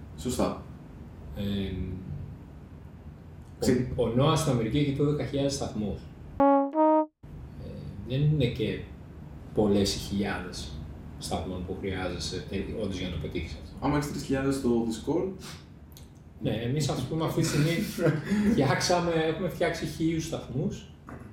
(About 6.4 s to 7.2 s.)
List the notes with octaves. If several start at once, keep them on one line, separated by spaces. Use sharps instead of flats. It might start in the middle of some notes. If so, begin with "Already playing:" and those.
Already playing: C#4
D#4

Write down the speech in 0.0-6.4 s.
Σωστά. Ε, Ξε- ο, ο NOAA στην Αμερική έχει 12.000 σταθμούς.